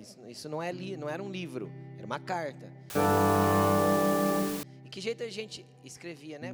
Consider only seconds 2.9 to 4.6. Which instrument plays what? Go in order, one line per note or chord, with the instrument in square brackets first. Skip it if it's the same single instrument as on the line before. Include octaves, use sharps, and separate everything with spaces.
[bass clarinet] G2 [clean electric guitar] D3 [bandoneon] E3 D5 [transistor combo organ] G3